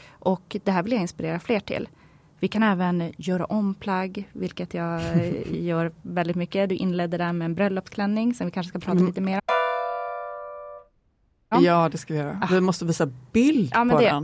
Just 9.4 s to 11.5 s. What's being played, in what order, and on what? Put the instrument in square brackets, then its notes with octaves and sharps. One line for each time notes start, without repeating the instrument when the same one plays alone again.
[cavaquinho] B4 D5 E5 F5